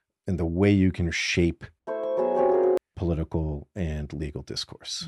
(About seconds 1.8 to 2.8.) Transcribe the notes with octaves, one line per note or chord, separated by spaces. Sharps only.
A3 E4 C5 C#6
C#6
F#3 B3 G#4 E5
C4 C#4 G4 D5
F4 G#4 A#4
F#4